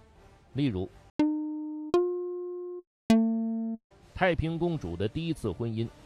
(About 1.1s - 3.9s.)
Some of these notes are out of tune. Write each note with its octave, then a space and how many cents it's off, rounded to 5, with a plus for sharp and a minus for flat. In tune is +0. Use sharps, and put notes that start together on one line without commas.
D#4 -35
F4 +35
A3 +45